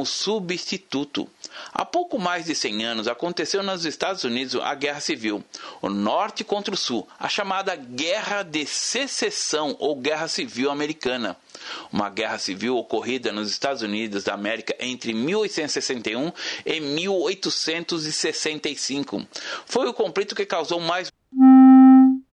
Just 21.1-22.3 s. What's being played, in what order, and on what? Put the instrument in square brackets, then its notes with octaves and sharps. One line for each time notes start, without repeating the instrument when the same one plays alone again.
[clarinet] C4